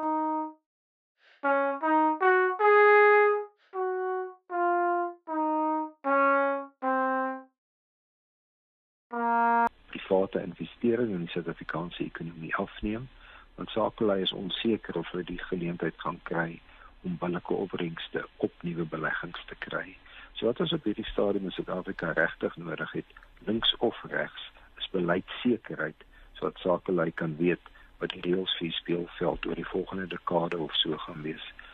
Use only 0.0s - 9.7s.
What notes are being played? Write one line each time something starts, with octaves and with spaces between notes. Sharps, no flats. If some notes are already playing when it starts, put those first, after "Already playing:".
Already playing: D#4
C#4
D#4
F#4
G#4
F#4
F4
D#4
C#4
C4
A#3